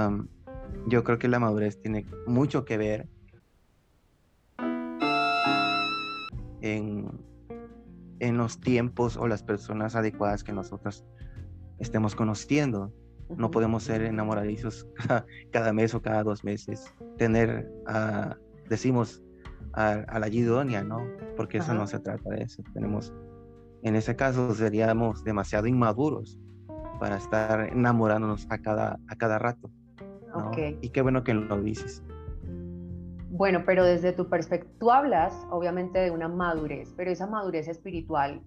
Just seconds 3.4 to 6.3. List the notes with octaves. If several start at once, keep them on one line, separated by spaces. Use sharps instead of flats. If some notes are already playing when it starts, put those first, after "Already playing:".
B3 E4
D3 F5 E6
G#2 C#3 G#5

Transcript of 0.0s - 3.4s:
yo creo que la madurez tiene mucho que ver